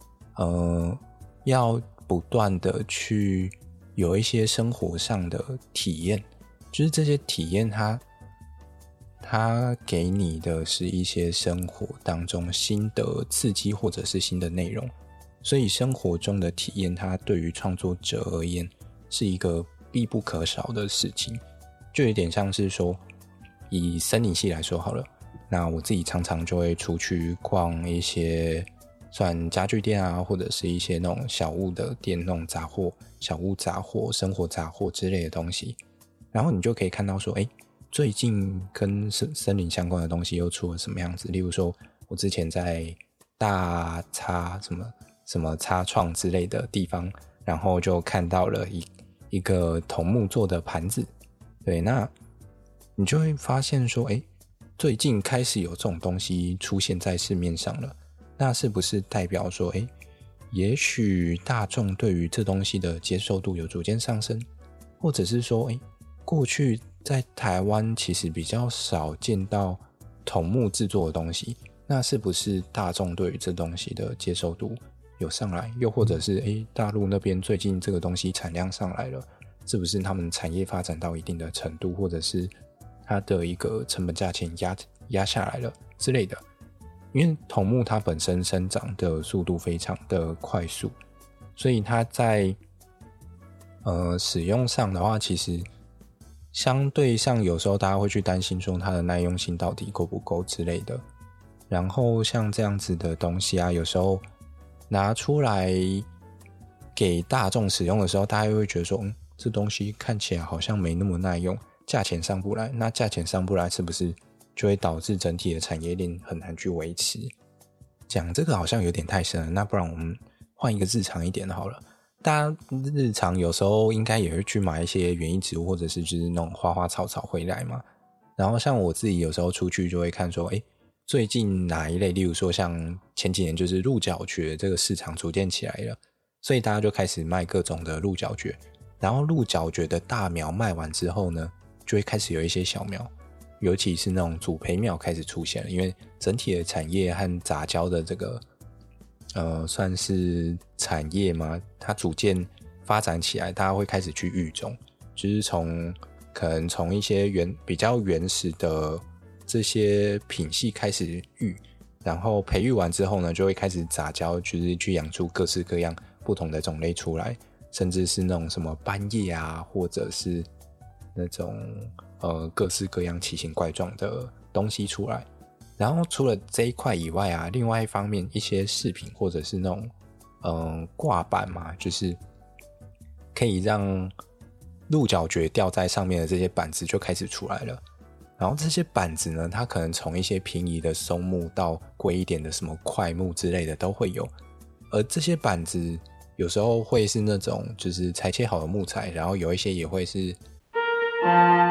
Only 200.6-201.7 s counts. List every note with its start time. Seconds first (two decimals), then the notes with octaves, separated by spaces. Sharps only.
200.75 A#4
201.21 F3 A5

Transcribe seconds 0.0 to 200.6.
呃，要不断的去有一些生活上的体验，就是这些体验它，它给你的是一些生活当中新的刺激或者是新的内容，所以生活中的体验，它对于创作者而言是一个必不可少的事情，就有点像是说，以森林系来说好了。那我自己常常就会出去逛一些算家具店啊，或者是一些那种小物的店，那种杂货、小物杂货、生活杂货之类的东西。然后你就可以看到说，哎，最近跟森森林相关的东西又出了什么样子？例如说，我之前在大叉什么什么叉创之类的地方，然后就看到了一一个桐木做的盘子。对，那你就会发现说，哎。最近开始有这种东西出现在市面上了，那是不是代表说，哎，也许大众对于这东西的接受度有逐渐上升，或者是说，哎，过去在台湾其实比较少见到桐木制作的东西，那是不是大众对于这东西的接受度有上来？又或者是，哎，大陆那边最近这个东西产量上来了，是不是他们产业发展到一定的程度，或者是？它的一个成本价钱压压下来了之类的，因为桐木它本身生长的速度非常的快速，所以它在呃使用上的话，其实相对上有时候大家会去担心说它的耐用性到底够不够之类的。然后像这样子的东西啊，有时候拿出来给大众使用的时候，大家又会觉得说，嗯，这东西看起来好像没那么耐用。价钱上不来，那价钱上不来，是不是就会导致整体的产业链很难去维持？讲这个好像有点太深了，那不然我们换一个日常一点的好了。大家日常有时候应该也会去买一些园艺植物，或者是就是那种花花草草回来嘛。然后像我自己有时候出去就会看说，哎，最近哪一类，例如说像前几年就是鹿角蕨这个市场逐渐起来了，所以大家就开始卖各种的鹿角蕨。然后鹿角蕨的大苗卖完之后呢，就会开始有一些小苗，尤其是那种主培苗开始出现了，因为整体的产业和杂交的这个，呃，算是产业嘛，它逐渐发展起来，大家会开始去育种，就是从可能从一些原比较原始的这些品系开始育，然后培育完之后呢，就会开始杂交，就是去养出各式各样不同的种类出来，甚至是那种什么斑叶啊，或者是。那种呃各式各样奇形怪状的东西出来，然后除了这一块以外啊，另外一方面一些饰品或者是那种嗯挂板嘛，就是可以让鹿角蕨吊在上面的这些板子就开始出来了。然后这些板子呢，它可能从一些便宜的松木到贵一点的什么块木之类的都会有，而这些板子有时候会是那种就是裁切好的木材，然后有一些也会是。